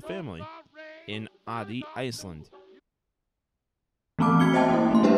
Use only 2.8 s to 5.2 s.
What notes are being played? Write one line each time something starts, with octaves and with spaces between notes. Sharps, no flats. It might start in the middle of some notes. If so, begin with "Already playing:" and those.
E3 A3 B3 C4 A5 D6
A3 F#4 G#6 C#7 G7
C5 D#5 E5 G5 A5
A#3 C#4 E4
A3 A#3 C6
G3 D4 G4 B4 C5 E5